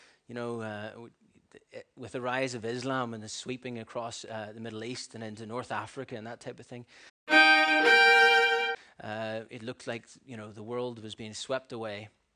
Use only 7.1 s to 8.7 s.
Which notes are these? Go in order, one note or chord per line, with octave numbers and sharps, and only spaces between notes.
D#4 G5
A#4 G5